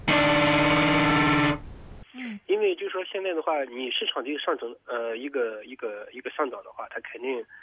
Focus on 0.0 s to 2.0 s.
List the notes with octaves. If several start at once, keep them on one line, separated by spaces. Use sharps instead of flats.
D#3 D4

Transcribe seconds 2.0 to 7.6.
嗯，因为就是说现在的话，你市场这个上涨，呃，一个一个一个上涨的话，它肯定